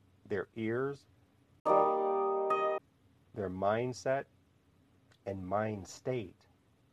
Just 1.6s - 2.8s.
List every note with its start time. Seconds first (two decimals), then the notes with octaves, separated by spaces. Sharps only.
1.65 G3 A#3 D#4 D5
2.50 D#5